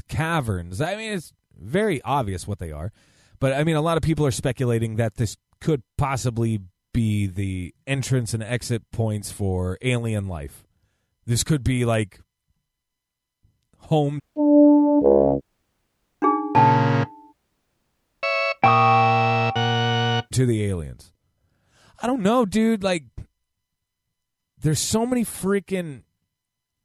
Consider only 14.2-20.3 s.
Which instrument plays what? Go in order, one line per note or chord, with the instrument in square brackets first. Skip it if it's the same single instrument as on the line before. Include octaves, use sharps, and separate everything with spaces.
[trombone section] D4
C#2
[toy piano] D4 D#4 G#4
[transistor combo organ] A#2 C#3 [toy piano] G5 A5
[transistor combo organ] C#5 E5
[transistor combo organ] A#2 E5 [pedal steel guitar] G5 C#6 D#6
[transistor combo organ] A#2 F#5